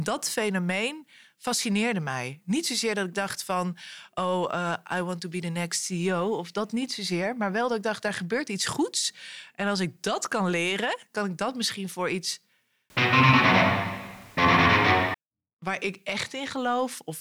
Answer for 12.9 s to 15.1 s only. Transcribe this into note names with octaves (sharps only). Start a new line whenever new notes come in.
B2
C3
C3
B2
F#2
G2
F2
E2
F2
G#2
F#2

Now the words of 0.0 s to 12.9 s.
dat fenomeen fascineerde mij. Niet zozeer dat ik dacht van, oh, uh, I want to be the next CEO, of dat niet zozeer, maar wel dat ik dacht, daar gebeurt iets goeds. En als ik dat kan leren, kan ik dat misschien voor iets